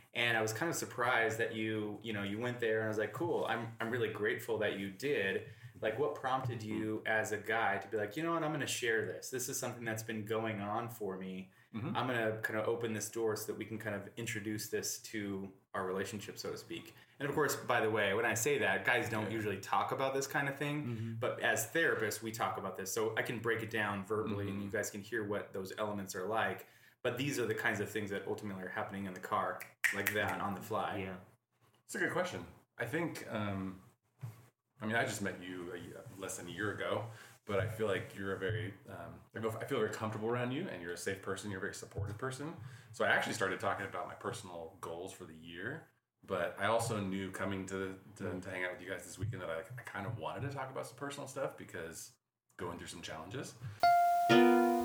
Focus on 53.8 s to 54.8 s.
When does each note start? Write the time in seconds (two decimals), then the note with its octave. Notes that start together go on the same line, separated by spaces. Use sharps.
53.83 F5
54.29 B3 F4 A#4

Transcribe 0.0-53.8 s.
and I was kind of surprised that you you know you went there, and I was like, cool. I'm I'm really grateful that you did. Like, what prompted mm-hmm. you as a guy to be like, you know what? I'm going to share this. This is something that's been going on for me. Mm-hmm. I'm going to kind of open this door so that we can kind of introduce this to our relationship, so to speak. And of course, by the way, when I say that, guys don't usually talk about this kind of thing, mm-hmm. but as therapists, we talk about this. So I can break it down verbally and you guys can hear what those elements are like. But these are the kinds of things that ultimately are happening in the car, like that on the fly. Yeah. It's a good question. I think. Um, I mean, I just met you a, less than a year ago, but I feel like you're a very. Um, I feel very comfortable around you, and you're a safe person. You're a very supportive person. So I actually started talking about my personal goals for the year. But I also knew coming to, to, to hang out with you guys this weekend that I, I kind of wanted to talk about some personal stuff because going through some challenges.